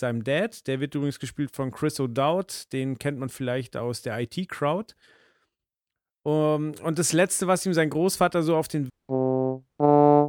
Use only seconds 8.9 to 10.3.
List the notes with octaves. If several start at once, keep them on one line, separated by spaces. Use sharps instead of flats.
C3
D3